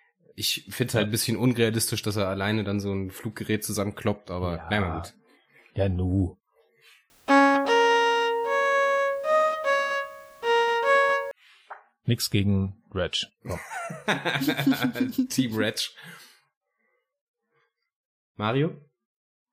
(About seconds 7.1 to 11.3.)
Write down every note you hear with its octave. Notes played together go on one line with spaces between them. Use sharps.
C#4
A#4
C#5
D#5
C#5
A#4
C#5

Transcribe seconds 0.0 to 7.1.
Ich finde halt ein bisschen unrealistisch, dass er alleine dann so ein Fluggerät zusammenkloppt, aber Ja. na ja, gut. Ja, nu.